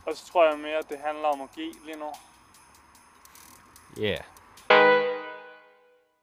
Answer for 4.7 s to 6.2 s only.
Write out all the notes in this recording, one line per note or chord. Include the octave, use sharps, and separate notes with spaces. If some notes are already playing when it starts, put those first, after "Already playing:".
Already playing: D#3 G#3 B4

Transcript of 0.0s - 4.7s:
Og så tror jeg mere, at det handler om at give lige nu. Ja,